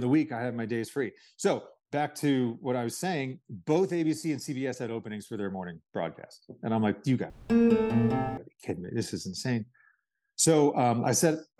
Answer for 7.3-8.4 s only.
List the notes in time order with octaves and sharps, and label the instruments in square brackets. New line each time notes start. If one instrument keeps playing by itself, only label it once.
[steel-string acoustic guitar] A#3
A3
A#2
C3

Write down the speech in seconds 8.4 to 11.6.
to be kidding me! This is insane. So um, I set